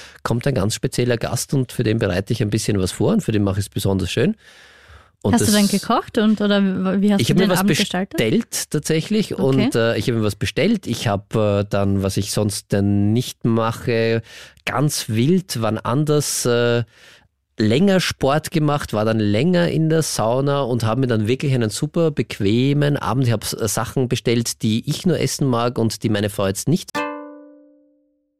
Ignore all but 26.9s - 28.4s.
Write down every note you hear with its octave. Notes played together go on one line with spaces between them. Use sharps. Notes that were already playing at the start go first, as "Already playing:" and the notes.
D4 B4 C5